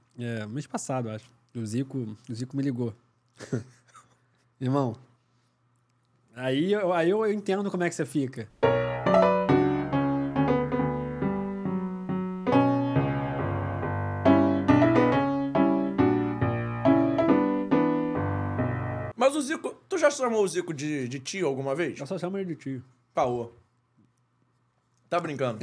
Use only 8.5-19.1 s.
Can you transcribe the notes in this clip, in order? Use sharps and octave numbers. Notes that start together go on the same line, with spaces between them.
B1 A#4 C#5
F#3 D5
E5
B4 D5
C#2 D4 F#4
C#3 C#4
D2 C#4
B3
B3
D2
G3
F#3
F#3
B3
B2 C#4
C#2
G1
G1
G3 C#4 E4
B1 D4
E4
B3 D4
C#3 C#4
G3 C#4 E4
A#1 D4 F#4
A#1
C#3 C#4 E4
E4
G3 B3 D4
E3 B3 D4
G1
B1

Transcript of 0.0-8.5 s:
É, mês passado, acho. O Zico, o Zico me ligou. Irmão. Aí, eu- aí eu entendo como é que você fica.